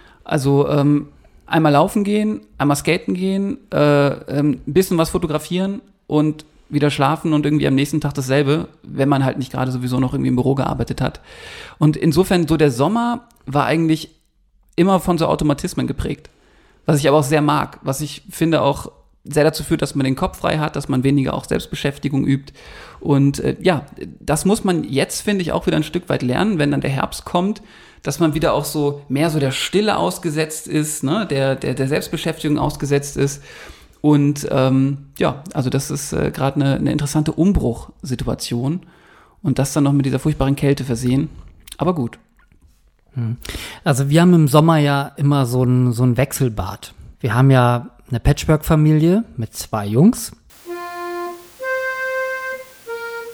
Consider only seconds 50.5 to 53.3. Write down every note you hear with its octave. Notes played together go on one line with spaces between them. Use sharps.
F4
C5
A#4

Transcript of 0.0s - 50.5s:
Also ähm, einmal laufen gehen, einmal skaten gehen, äh, ähm, ein bisschen was fotografieren und wieder schlafen und irgendwie am nächsten Tag dasselbe, wenn man halt nicht gerade sowieso noch irgendwie im Büro gearbeitet hat. Und insofern so der Sommer war eigentlich immer von so Automatismen geprägt, was ich aber auch sehr mag, was ich finde auch sehr dazu führt, dass man den Kopf frei hat, dass man weniger auch Selbstbeschäftigung übt. Und äh, ja, das muss man jetzt, finde ich, auch wieder ein Stück weit lernen, wenn dann der Herbst kommt, dass man wieder auch so mehr so der Stille ausgesetzt ist, ne? der, der, der Selbstbeschäftigung ausgesetzt ist. Und ähm, ja, also das ist äh, gerade eine, eine interessante Umbruchsituation. Und das dann noch mit dieser furchtbaren Kälte versehen. Aber gut. Also wir haben im Sommer ja immer so ein, so ein Wechselbad. Wir haben ja eine Patchwork-Familie mit zwei Jungs